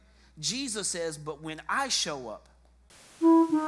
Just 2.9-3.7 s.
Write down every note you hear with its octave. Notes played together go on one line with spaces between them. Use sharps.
E4
D#4